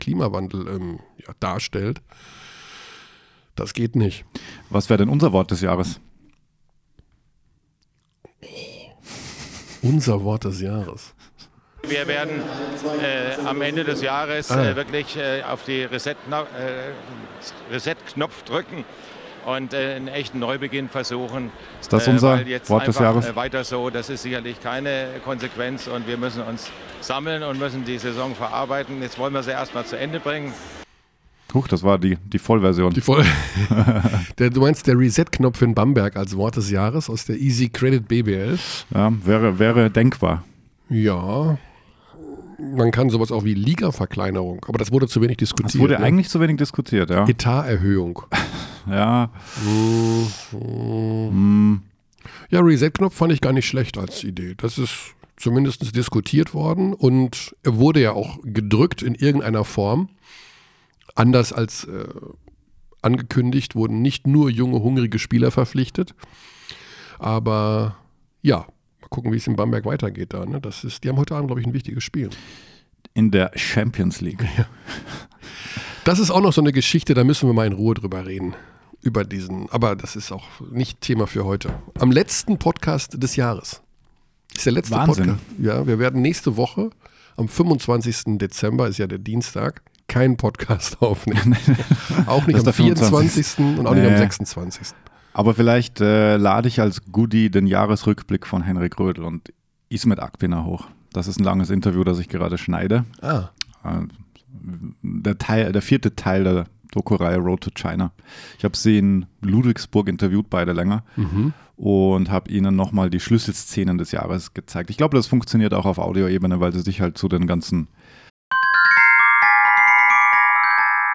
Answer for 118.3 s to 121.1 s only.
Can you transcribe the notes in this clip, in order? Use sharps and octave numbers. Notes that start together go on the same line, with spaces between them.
C6 G6
G#6
F6 G6 A6
G#6 A#6
C#7
A#5 A#6 C7
D6
G#5 A6 B6
B5 B6
C7
B5 B6 C#7
B6 C#7
D6 C7 D7
B6 C#7
B5 G#6 A#6
E6
G6
G#6
A5 G6 A6